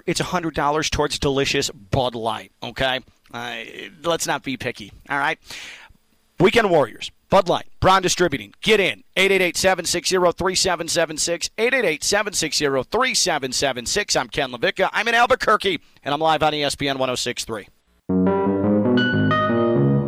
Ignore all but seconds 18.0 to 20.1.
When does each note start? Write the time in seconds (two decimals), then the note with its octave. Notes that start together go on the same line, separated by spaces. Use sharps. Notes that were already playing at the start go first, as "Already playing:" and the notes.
18.09 F#2
18.26 G3
18.46 G2
18.63 G#2
18.85 B2
18.97 F#6
19.13 G#1
19.31 D#5
19.49 A#2
19.75 C#2